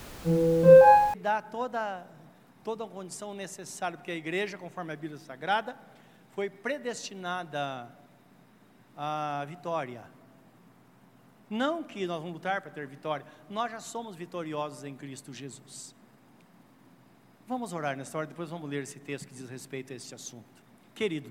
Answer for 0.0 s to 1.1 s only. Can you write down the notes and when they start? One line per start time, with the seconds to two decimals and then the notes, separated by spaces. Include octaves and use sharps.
0.24 E3
0.63 C5
0.81 G#5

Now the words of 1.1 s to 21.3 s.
dá toda, toda a condição necessária, porque a igreja, conforme a Bíblia Sagrada, foi predestinada à vitória. Não que nós vamos lutar para ter vitória, nós já somos vitoriosos em Cristo Jesus. Vamos orar nessa hora, depois vamos ler esse texto que diz respeito a este assunto. Querido